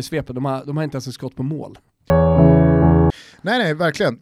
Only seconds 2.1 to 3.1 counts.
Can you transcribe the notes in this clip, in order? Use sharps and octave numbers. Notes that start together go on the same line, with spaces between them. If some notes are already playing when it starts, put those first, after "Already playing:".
Already playing: E2 C#5
C#3 E3
E2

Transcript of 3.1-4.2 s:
Nej nej, verkligen.